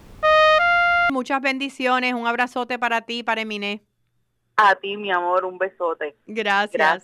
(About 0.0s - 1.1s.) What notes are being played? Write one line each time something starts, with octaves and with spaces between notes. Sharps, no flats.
D#5
F5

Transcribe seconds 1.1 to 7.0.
Muchas bendiciones. Un abrazote para ti, para Eminé. A ti, mi amor. Un besote. Gracias.